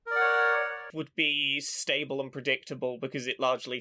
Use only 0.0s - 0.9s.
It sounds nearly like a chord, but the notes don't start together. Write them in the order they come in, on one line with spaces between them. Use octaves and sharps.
A#4 D5 F#5 C#5